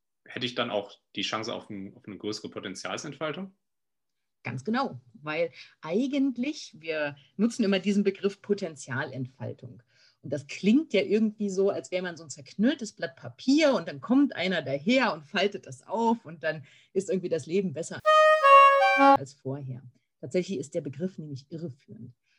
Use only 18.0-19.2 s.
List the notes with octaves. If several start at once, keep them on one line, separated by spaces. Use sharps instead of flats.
D#5
C#5
G5
C#4